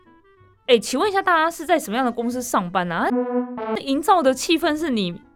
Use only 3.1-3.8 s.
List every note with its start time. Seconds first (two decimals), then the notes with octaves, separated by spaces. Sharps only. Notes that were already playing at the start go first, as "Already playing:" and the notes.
Already playing: B3
3.57 A3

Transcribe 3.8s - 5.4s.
营造的气氛是你